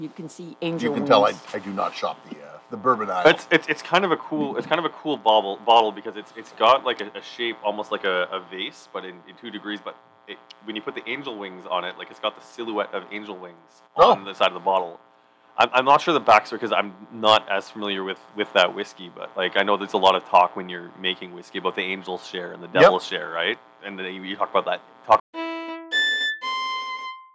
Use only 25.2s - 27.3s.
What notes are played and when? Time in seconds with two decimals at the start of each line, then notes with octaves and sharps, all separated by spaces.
25.35 E4
25.92 A6
26.43 C6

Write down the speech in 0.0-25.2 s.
it's got you can see angel. You can tell I. I do not shop the uh, the bourbon aisle. It's, it's it's kind of a cool it's kind of a cool bottle bottle because it's it's got like a, a shape almost like a, a vase but in, in two degrees but it, when you put the angel wings on it like it's got the silhouette of angel wings Oh. on the side of the bottle. I'm, I'm not sure the backstory because I'm not as familiar with with that whiskey but like I know there's a lot of talk when you're making whiskey about the angel's share and the devil's share right and then you, you talk about that talk